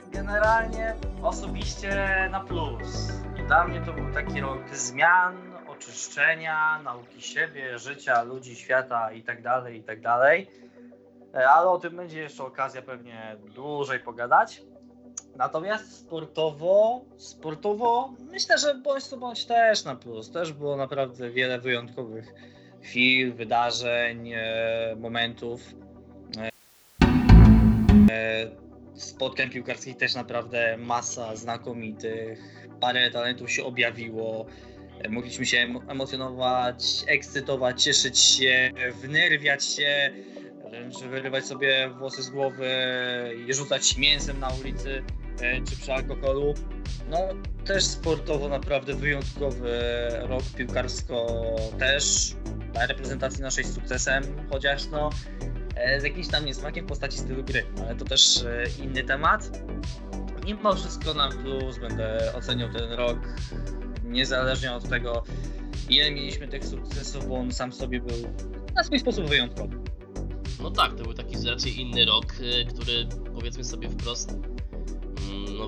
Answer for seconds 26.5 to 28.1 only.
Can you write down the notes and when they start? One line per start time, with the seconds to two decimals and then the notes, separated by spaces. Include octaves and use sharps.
27.02 B3
27.29 A1
27.45 A3
27.89 G#3